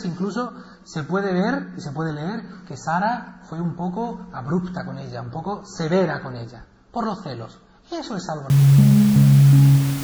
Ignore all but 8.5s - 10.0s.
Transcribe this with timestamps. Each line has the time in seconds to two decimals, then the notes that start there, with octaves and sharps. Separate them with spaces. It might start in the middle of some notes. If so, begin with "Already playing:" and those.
Already playing: C#3
8.78 G#3
9.15 C#3
9.53 C#4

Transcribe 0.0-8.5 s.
incluso se puede ver y se puede leer que Sara fue un poco abrupta con ella, un poco severa con ella, por los celos. Y eso es algo